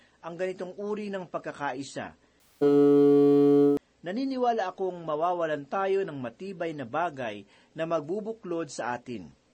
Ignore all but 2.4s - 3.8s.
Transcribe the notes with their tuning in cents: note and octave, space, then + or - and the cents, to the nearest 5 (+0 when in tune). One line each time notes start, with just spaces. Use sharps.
D3 -45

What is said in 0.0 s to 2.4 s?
ang ganitong uri ng pagkakaisa,